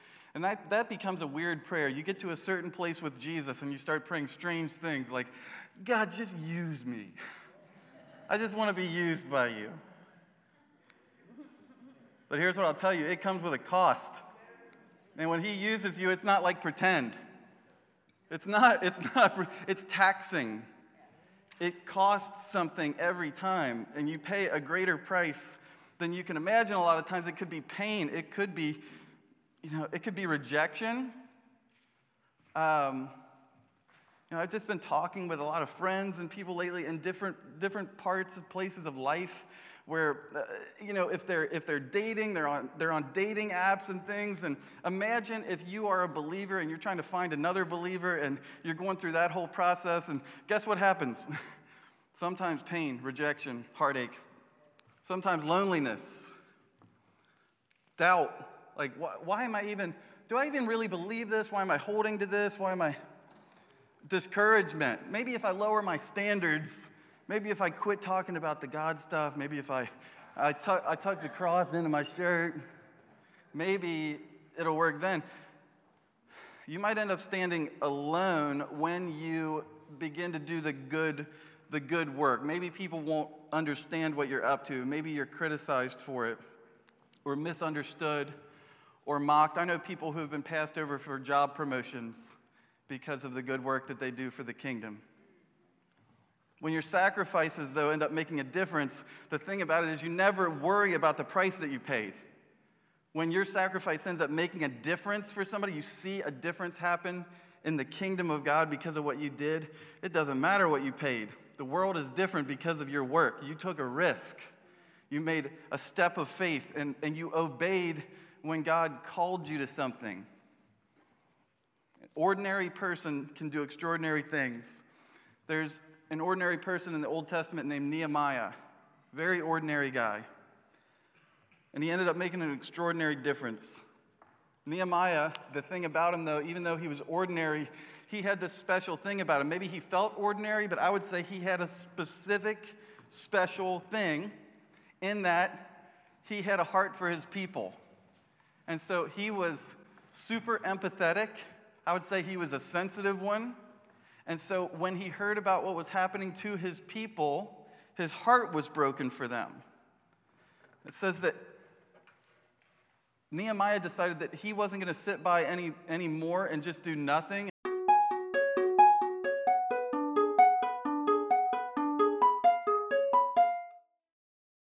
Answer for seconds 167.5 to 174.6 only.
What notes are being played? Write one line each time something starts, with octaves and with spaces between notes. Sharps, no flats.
F#4
G#5
F#4
C#5
F#4
G#5
F#4
C#5
F#5
B4
D4
G#4
F#5
B4
D4
G#4
F#5
B4
D4
G#4
B5
F5
G#4
C#5
B5
F5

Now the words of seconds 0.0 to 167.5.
and that, that becomes a weird prayer. You get to a certain place with Jesus and you start praying strange things like, God, just use me. I just want to be used by you. But here's what I'll tell you it comes with a cost. And when He uses you, it's not like pretend. It's not, it's not, it's taxing. It costs something every time, and you pay a greater price than you can imagine. A lot of times it could be pain, it could be, you know, it could be rejection. Um, you know, I've just been talking with a lot of friends and people lately in different, different parts of places of life where, uh, you know, if they're, if they're dating, they're on, they're on dating apps and things. And imagine if you are a believer and you're trying to find another believer and you're going through that whole process. And guess what happens? Sometimes pain, rejection, heartache, sometimes loneliness, doubt. Like, why, why am I even, do I even really believe this? Why am I holding to this? Why am I, discouragement. Maybe if I lower my standards, maybe if I quit talking about the God stuff, maybe if I, I, tuck, I tuck the cross into my shirt, maybe it'll work then. You might end up standing alone when you begin to do the good, the good work. Maybe people won't understand what you're up to. Maybe you're criticized for it or misunderstood or mocked. I know people who have been passed over for job promotions because of the good work that they do for the kingdom. When your sacrifices, though, end up making a difference, the thing about it is you never worry about the price that you paid. When your sacrifice ends up making a difference for somebody, you see a difference happen in the kingdom of God because of what you did, it doesn't matter what you paid. The world is different because of your work. You took a risk, you made a step of faith, and, and you obeyed when God called you to something. An ordinary person can do extraordinary things. There's an ordinary person in the Old Testament named Nehemiah, very ordinary guy. And he ended up making an extraordinary difference. Nehemiah, the thing about him though, even though he was ordinary, he had this special thing about him. Maybe he felt ordinary, but I would say he had a specific, special thing in that he had a heart for his people. And so he was super empathetic I would say he was a sensitive one. And so when he heard about what was happening to his people, his heart was broken for them. It says that Nehemiah decided that he wasn't going to sit by any anymore and just do nothing